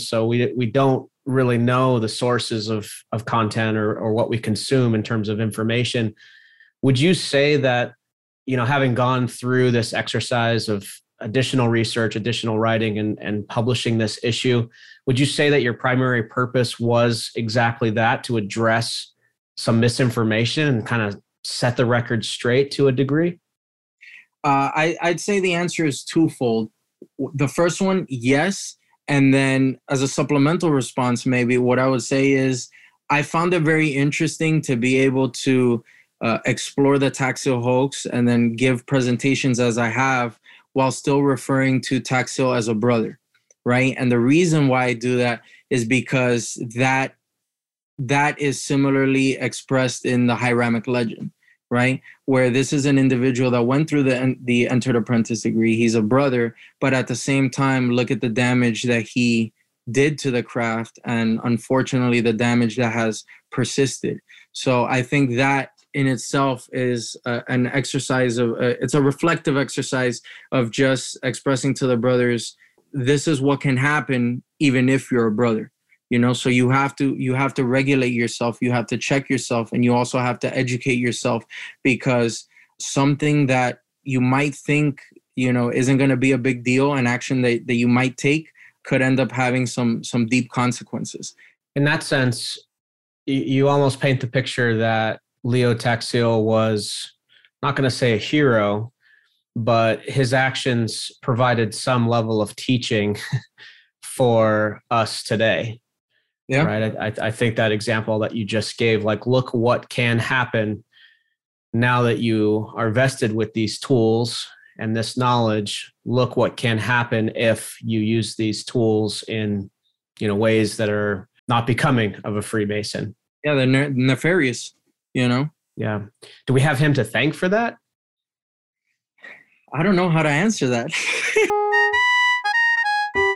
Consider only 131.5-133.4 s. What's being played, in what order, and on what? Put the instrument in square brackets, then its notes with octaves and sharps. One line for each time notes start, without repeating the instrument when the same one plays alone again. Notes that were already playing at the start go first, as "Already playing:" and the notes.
Already playing: [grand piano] G#4
[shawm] A#5
B5
G#5
A#5
A#5
G#5
[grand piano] G4 [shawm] B5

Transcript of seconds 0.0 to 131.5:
So we we don't really know the sources of of content or or what we consume in terms of information. Would you say that you know having gone through this exercise of additional research, additional writing, and and publishing this issue, would you say that your primary purpose was exactly that to address some misinformation and kind of set the record straight to a degree? Uh, I, I'd say the answer is twofold. The first one, yes. And then, as a supplemental response, maybe what I would say is I found it very interesting to be able to uh, explore the taxil hoax and then give presentations as I have while still referring to taxil as a brother, right? And the reason why I do that is because that that is similarly expressed in the Hiramic legend, right? Where this is an individual that went through the the entered apprentice degree. He's a brother, but at the same time, look at the damage that he did to the craft, and unfortunately, the damage that has persisted. So I think that in itself is uh, an exercise of uh, it's a reflective exercise of just expressing to the brothers this is what can happen even if you're a brother you know so you have to you have to regulate yourself you have to check yourself and you also have to educate yourself because something that you might think you know isn't going to be a big deal an action that, that you might take could end up having some some deep consequences in that sense you almost paint the picture that Leo Taxil was not going to say a hero, but his actions provided some level of teaching for us today. Yeah. Right. I, I think that example that you just gave, like, look what can happen now that you are vested with these tools and this knowledge. Look what can happen if you use these tools in, you know, ways that are not becoming of a Freemason. Yeah, they're ne- nefarious. You know. Yeah. Do we have him to thank for that? I don't know how to answer that.